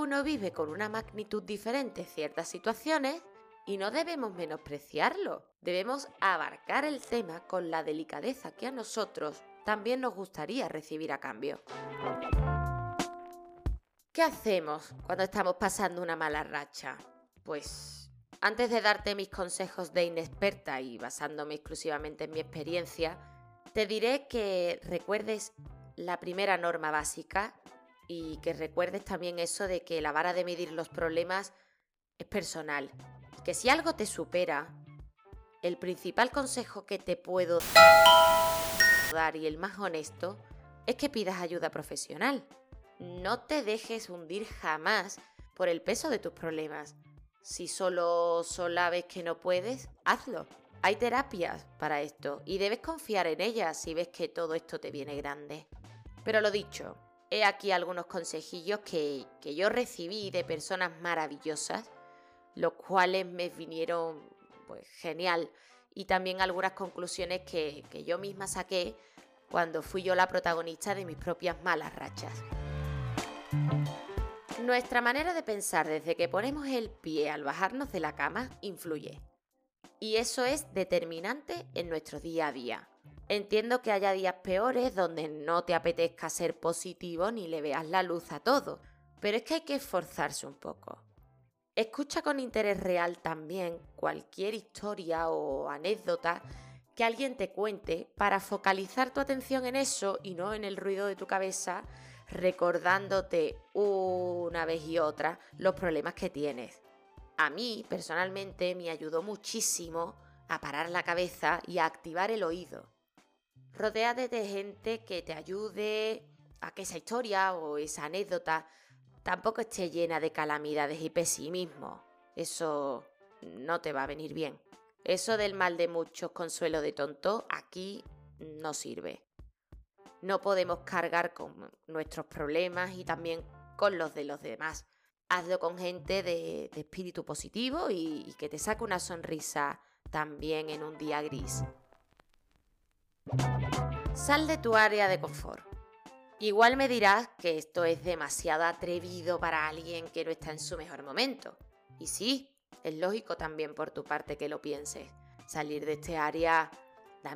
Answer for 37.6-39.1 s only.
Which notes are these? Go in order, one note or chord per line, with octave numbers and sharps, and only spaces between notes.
E5 G#5 E6 F6
B5 G7
F#6 A#6